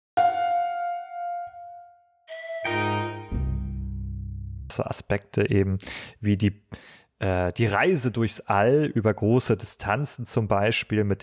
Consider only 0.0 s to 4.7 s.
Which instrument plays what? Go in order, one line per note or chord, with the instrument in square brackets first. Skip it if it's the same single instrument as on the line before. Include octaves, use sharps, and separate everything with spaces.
[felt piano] F5 F#5
[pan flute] E5
[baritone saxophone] G#2 [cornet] D#4 [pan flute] F4 [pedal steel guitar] A#4 G5
[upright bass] C2 G2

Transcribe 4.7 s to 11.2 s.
so Aspekte eben wie die äh, die Reise durchs All über große Distanzen zum Beispiel mit